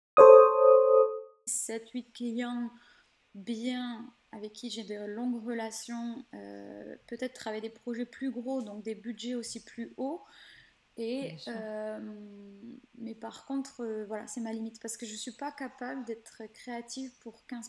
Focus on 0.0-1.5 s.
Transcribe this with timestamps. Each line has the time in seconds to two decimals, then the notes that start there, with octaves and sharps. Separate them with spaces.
0.17 A4 C5 C#5 D#6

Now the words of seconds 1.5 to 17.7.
7, 8 clients bien avec qui j'ai de longues relations. Euh, peut-être travailler des projets plus gros, donc des budgets aussi plus hauts. Et, euh, mais par contre, euh, voilà, c'est ma limite parce que je ne suis pas capable d'être créative pour 15